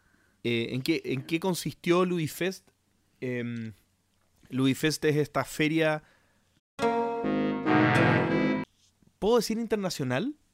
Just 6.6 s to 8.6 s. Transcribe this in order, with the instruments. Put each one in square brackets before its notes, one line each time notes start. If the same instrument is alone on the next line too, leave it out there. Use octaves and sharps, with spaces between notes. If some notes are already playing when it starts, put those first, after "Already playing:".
[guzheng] A#3 C#4
[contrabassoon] G#1 [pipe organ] D#3
[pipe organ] G#2 B2 D3 [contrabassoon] D#3 [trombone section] A3 B3 F#4
[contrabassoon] F#1 [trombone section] E3 [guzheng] C#4 G#5 A5
[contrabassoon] G#1 [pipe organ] E4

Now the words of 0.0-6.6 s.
eh, en, qué, en qué consistió Ludifest. Eh, Ludifest es esta feria,